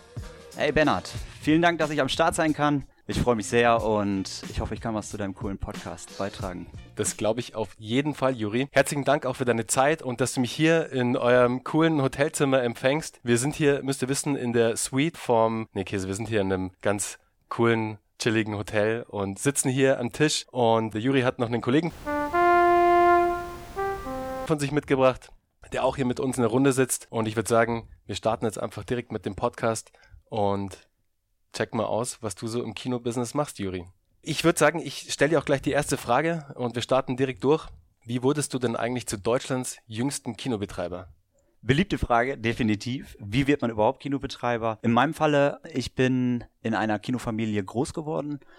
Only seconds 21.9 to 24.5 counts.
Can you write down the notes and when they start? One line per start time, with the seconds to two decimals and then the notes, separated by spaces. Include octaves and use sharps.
22.06 D4
22.35 F4
23.77 G4
24.06 C4